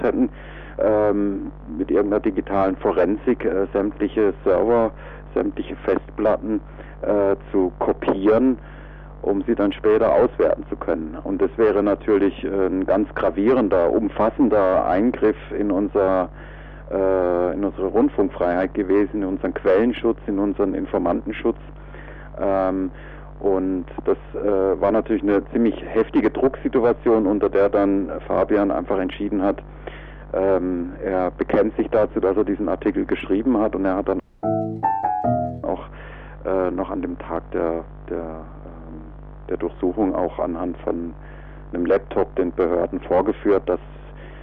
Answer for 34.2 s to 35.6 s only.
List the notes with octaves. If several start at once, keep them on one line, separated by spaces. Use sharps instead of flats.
A2 E3 E5 F#5
G5 A5
F#5 G#5
E2 B2 D#5 F5